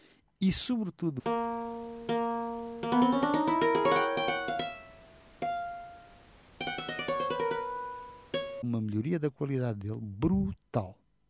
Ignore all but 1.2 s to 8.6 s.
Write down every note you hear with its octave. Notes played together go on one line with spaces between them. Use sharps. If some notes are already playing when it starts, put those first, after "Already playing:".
A#3
A#3
A#3
B3
C4
C#4
D4
D#4
E4
A#4
G#4
C#5
F#5 G5
G5
F#5
F5
E5
F5
G5
F#5
E5
D#5
D5
C#5
C5
B4
A#4
B4
C#5